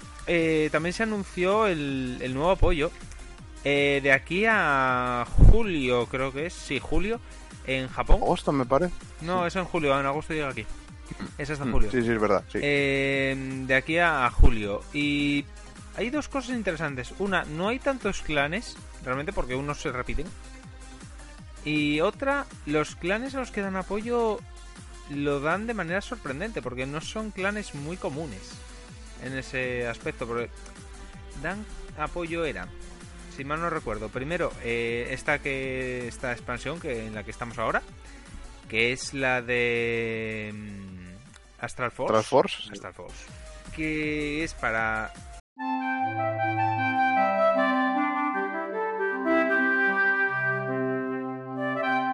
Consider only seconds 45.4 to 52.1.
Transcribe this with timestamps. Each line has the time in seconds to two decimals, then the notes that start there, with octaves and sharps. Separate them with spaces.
45.60 C4 A5
45.80 G5
45.99 A2 G5
46.18 E5
46.38 A2 G5
46.57 A5
46.77 C4 G5
46.96 G5
47.16 G3 E5
47.36 E5
47.55 C4 D5
47.74 D5
47.94 C4 D4
48.13 D4
48.33 G3 G4
48.53 E4
48.72 G3 A4
48.98 G4
49.11 C4
49.24 E4
49.49 C4 G4
49.88 G3
50.27 C3
50.67 C4
51.05 C3
51.44 C4
51.57 D5
51.76 E5
51.83 C4 G5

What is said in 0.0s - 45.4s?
eh, también se anunció el, el nuevo apoyo. eh, de aquí a julio, creo que es, sí, julio, en Japón. Agosto me parece. No, es en julio, en agosto llega aquí. Es hasta Mm, julio. Sí, sí, es verdad. Sí. Eh, de aquí a julio. Y hay dos cosas interesantes. Una, no hay tantos clanes, realmente, porque unos se repiten. Y otra, los clanes a los que dan apoyo lo dan de manera sorprendente, porque no son clanes muy comunes en ese aspecto. Porque dan apoyo era, si mal no recuerdo, primero eh, esta que esta expansión que en la que estamos ahora, que es la de mm, Astral Force. Astral Force. Astral Force. Que es para